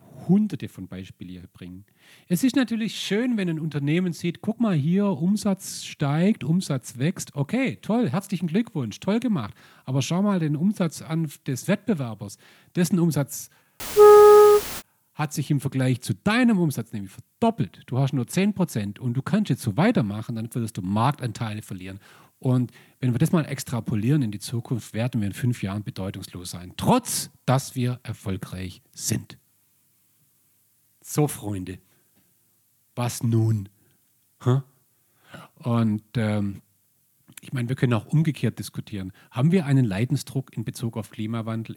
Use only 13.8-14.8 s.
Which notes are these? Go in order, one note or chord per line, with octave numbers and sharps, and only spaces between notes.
G#4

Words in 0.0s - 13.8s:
hunderte von Beispielen hier bringen. Es ist natürlich schön, wenn ein Unternehmen sieht, guck mal hier, Umsatz steigt, Umsatz wächst. Okay, toll, herzlichen Glückwunsch, toll gemacht. Aber schau mal den Umsatz an des Wettbewerbers. Dessen Umsatz